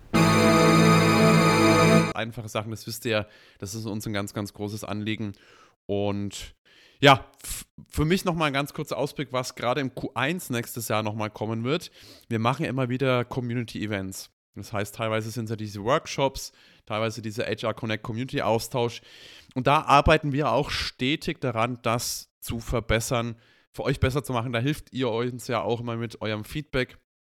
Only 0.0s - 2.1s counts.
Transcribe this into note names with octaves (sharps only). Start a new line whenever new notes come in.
G#1 E3 A3 D#6 C7 D7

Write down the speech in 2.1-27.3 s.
einfache Sachen, das wisst ihr ja, das ist uns ein ganz, ganz großes Anliegen. Und ja, für mich nochmal ein ganz kurzer Ausblick, was gerade im Q1 nächstes Jahr nochmal kommen wird. Wir machen immer wieder Community-Events. Das heißt, teilweise sind es ja diese Workshops, teilweise dieser HR Connect Community Austausch. Und da arbeiten wir auch stetig daran, das zu verbessern, für euch besser zu machen. Da hilft ihr uns ja auch immer mit eurem Feedback.